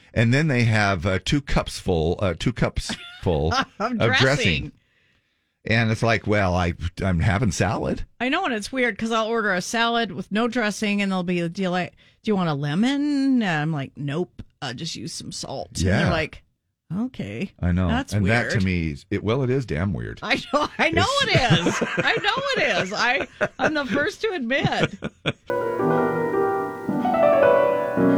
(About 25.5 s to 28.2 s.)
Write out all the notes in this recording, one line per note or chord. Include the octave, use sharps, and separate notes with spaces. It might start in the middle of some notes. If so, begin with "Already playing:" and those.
Already playing: A#2 B4 C#5
A#4
E3 B3 D4 G4
B4
A#4
A#4
G4
D3 G3 B3 D4
F#5
E5
D5
C#5
B4
B2 F#3 A#3 C#4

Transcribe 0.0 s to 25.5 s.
And then they have uh, two cups full, uh, two cups full Of dressing. dressing. And it's like, well, I, I'm having salad. I know, and it's weird because I'll order a salad with no dressing, and they'll be, "Do you like? Do you want a lemon?" And I'm like, "Nope, uh, just use some salt." And Yeah. they're like, "Okay, I know. That's and weird. that to me, it, well, it is damn weird. I know, I know it is. I know it is. I I'm the first to admit.